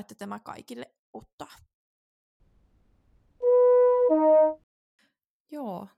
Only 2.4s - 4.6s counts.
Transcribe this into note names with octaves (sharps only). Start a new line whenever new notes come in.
B4
D#4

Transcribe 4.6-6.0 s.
Joo,